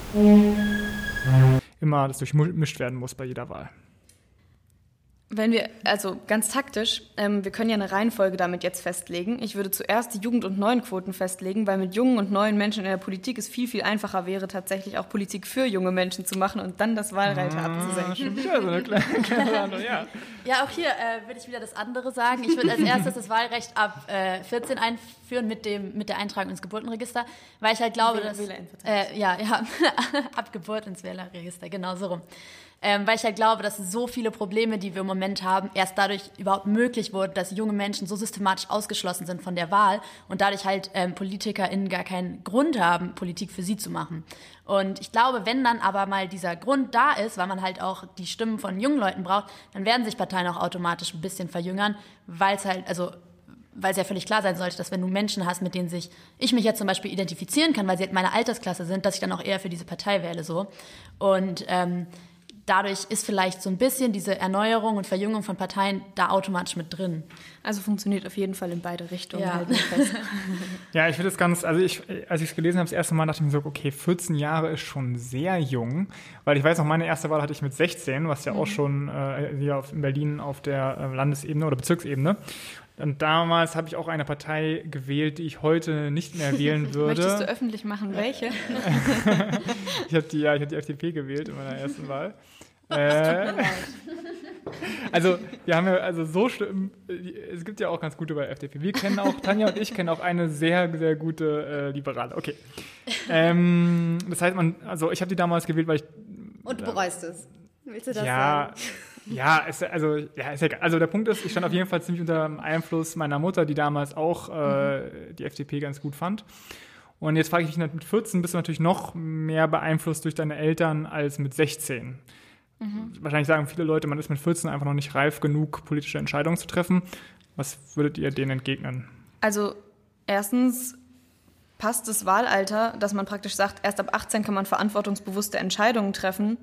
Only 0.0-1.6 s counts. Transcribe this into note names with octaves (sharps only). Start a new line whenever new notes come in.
G#3
G#6
G#6
C3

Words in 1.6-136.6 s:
immer das durchmischt werden muss bei jeder Wahl. Wenn wir, also ganz taktisch, ähm, wir können ja eine Reihenfolge damit jetzt festlegen. Ich würde zuerst die Jugend- und Neuenquoten festlegen, weil mit jungen und neuen Menschen in der Politik es viel, viel einfacher wäre, tatsächlich auch Politik für junge Menschen zu machen und dann das Wahlrecht Ah, abzusenken. schon wieder so eine kleine, kleine Antwort, ja. Ja, auch hier äh, würde ich wieder das andere sagen. Ich würde als erstes das Wahlrecht ab äh, 14 einführen mit dem mit der Eintragung ins Geburtenregister, weil ich halt glaube, Wähler- dass äh, ja ja ab Geburt ins Wählerregister genau so rum. Ähm, weil ich halt glaube, dass so viele Probleme, die wir im Moment haben, erst dadurch überhaupt möglich wurden, dass junge Menschen so systematisch ausgeschlossen sind von der Wahl und dadurch halt ähm, PolitikerInnen gar keinen Grund haben, Politik für sie zu machen. Und ich glaube, wenn dann aber mal dieser Grund da ist, weil man halt auch die Stimmen von jungen Leuten braucht, dann werden sich Parteien auch automatisch ein bisschen verjüngern, weil es halt, also weil es ja völlig klar sein sollte, dass wenn du Menschen hast, mit denen sich ich mich jetzt zum Beispiel identifizieren kann, weil sie halt meine Altersklasse sind, dass ich dann auch eher für diese Partei wähle so. Und ähm, dadurch ist vielleicht so ein bisschen diese Erneuerung und Verjüngung von Parteien da automatisch mit drin. Also funktioniert auf jeden Fall in beide Richtungen. Ja. Halt. Ja, ich finde es ganz, also ich, als ich es gelesen habe, das erste Mal dachte ich mir so, okay, 14 Jahre ist schon sehr jung, weil ich weiß noch, meine erste Wahl hatte ich mit 16, was ja auch schon äh, hier auf, in Berlin auf der äh, Landesebene oder Bezirksebene. Und damals habe ich auch eine Partei gewählt, die ich heute nicht mehr wählen würde. Möchtest du öffentlich machen, welche? Ich habe die, ja, ich habe die FDP gewählt in meiner ersten Wahl. Äh, also wir haben ja also so schlimm. Es gibt ja auch ganz gute bei FDP. Wir kennen auch Tanja und ich kennen auch eine sehr sehr gute äh, Liberale. Okay. Ähm, das heißt man, also ich habe die damals gewählt, weil ich Und du bereust es. Willst du das ja, sagen? Ja, ist, also, ja, ist egal. Also der Punkt ist, ich stand auf jeden Fall ziemlich unter dem Einfluss meiner Mutter, die damals auch äh, die FDP ganz gut fand. Und jetzt frage ich mich, mit 14 bist du natürlich noch mehr beeinflusst durch deine Eltern als mit 16. Mhm. Wahrscheinlich sagen viele Leute, man ist mit 14 einfach noch nicht reif genug, politische Entscheidungen zu treffen. Was würdet ihr denen entgegnen? Also erstens passt das Wahlalter, dass man praktisch sagt, erst ab 18 kann man verantwortungsbewusste Entscheidungen treffen,